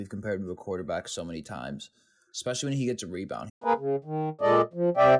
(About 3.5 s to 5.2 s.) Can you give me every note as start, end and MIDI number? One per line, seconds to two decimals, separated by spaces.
3.64 3.73 58
3.64 3.73 68
3.64 3.73 70
3.64 3.73 71
3.77 3.96 49
4.04 4.29 51
4.41 4.61 46
4.41 4.61 56
4.41 4.61 69
4.41 4.61 74
4.41 4.61 75
4.73 4.90 53
4.97 5.14 48
4.97 5.14 74
4.97 5.14 76
4.97 5.14 79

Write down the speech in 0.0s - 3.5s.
We've compared him to a quarterback so many times, especially when he gets a rebound.